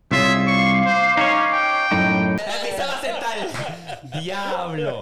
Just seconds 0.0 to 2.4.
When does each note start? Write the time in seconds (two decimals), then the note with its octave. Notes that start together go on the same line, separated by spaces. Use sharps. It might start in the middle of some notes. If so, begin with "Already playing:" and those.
0.12 C2 F4 G#4 C#5 E5
0.47 F5 C#6 D6
0.85 C5
1.17 C#4 D#4 C#5
1.53 G5
1.91 F#2 A2 D#4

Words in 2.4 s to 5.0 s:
Embiid se va a sentar. ¡Diablo!